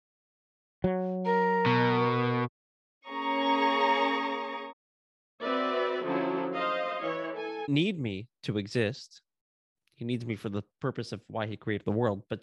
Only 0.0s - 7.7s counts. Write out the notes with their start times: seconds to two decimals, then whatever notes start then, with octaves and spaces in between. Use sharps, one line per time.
0.84 F#3
1.25 A#4 A#5
1.66 B2
3.07 A#3 C#4 G#4 A#5 C#6 D#6
5.42 C4 F#4 B4 D5 E5
6.04 D3 F3 F#3 C#4 E4
6.53 C5 D#5 F5
7.01 E3 C#5
7.34 A4 G#5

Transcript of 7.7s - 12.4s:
need me to exist. He needs me for the purpose of why he created the world, but